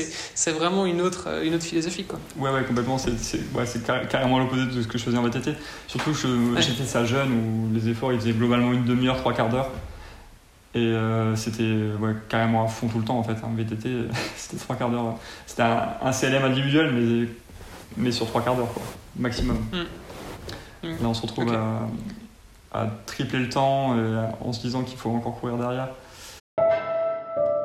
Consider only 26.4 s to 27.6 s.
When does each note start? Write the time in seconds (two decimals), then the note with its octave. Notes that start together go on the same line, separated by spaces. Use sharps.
26.58 E5
27.37 D5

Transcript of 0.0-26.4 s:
c'est vraiment une autre, une autre philosophie, quoi. Ouais, ouais, complètement. C'est ouais, carrément l'opposé de ce que je faisais en VTT. Surtout que j'étais ça jeune, où les efforts ils faisaient globalement une demi-heure, trois quarts d'heure. Et euh, c'était carrément à fond tout le temps en fait. Un VTT, c'était trois quarts d'heure. C'était un, CLM individuel, mais, mais sur trois quarts d'heure, quoi, maximum. Mm. Mm. Là, on se retrouve à, tripler le temps en se disant qu'il faut encore courir derrière.